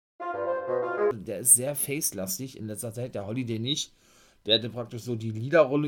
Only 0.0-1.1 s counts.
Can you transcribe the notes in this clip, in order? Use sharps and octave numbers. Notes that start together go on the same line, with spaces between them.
F4
G2
C5
B2
F4
G#3